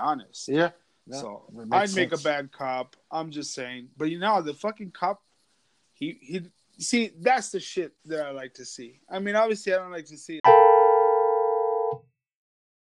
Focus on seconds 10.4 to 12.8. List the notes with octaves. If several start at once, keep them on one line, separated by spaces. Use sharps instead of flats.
A4 A#4 F5 G5 A5 B5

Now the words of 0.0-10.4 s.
honest. yeah So I'd make a bad cop. I'm just saying. But you know, the fucking cop, he he. See, that's the shit that I like to see. I mean, obviously, I don't like to see